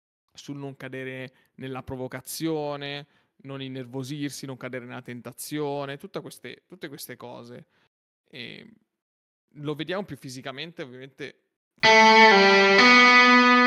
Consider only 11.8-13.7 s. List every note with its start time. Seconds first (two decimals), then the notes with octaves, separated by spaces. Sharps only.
11.85 A3
12.31 G3
12.78 B3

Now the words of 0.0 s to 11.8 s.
sul non cadere nella provocazione, non innervosirsi, non cadere nella tentazione, queste, tutte queste cose. E lo vediamo più fisicamente, ovviamente,